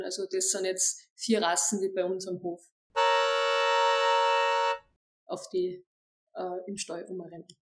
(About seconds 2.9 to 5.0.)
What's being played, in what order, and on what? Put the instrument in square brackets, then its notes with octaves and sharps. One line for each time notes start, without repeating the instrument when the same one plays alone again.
[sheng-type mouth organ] A#4 C#5 A5 A#5 E6 F#6